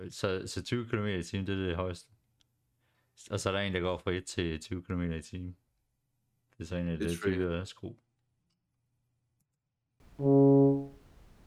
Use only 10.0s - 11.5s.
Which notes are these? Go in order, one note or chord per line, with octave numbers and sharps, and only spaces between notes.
C#3